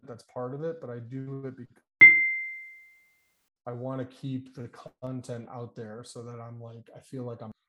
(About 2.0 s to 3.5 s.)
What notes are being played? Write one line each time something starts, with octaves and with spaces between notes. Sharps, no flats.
C7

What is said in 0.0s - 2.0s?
That's part of it but i do it because